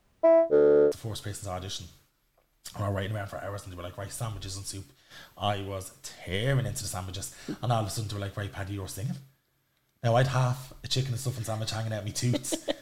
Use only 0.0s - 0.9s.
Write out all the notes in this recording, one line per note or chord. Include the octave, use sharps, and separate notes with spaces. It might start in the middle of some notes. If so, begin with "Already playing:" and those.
E4
D2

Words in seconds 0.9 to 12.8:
the first person to audition. And I was waiting around for hours and they were like, right, sandwiches and soup. I was tearing into the sandwiches and all of a sudden they were like, right, Paddy, you're singing. Now I'd half a chicken and stuffing sandwich hanging out my tooth.